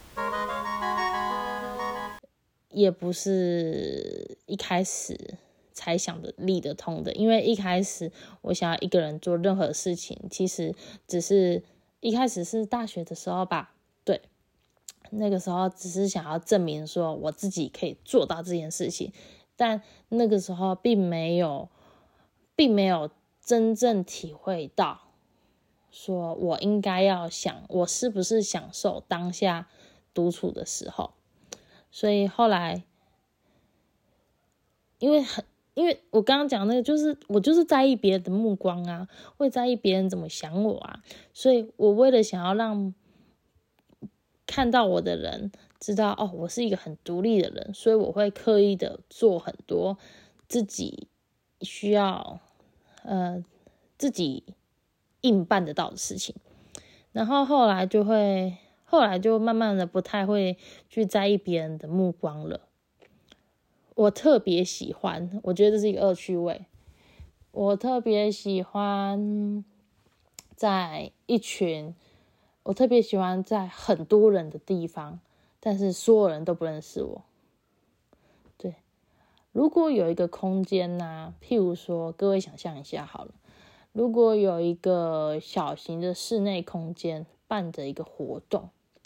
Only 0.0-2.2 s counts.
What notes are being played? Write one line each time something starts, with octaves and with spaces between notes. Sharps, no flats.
G#3 A#4 C#5
G#3 B4 D#5
G#3 C#5 F5
G#3 A#5 C#6
F#4 G#5 B5
F#4 A#5 C#6
G#3 G#5 B5
B3
G#3
B3
G#3 A#5 C#6
G#3 G#5 B5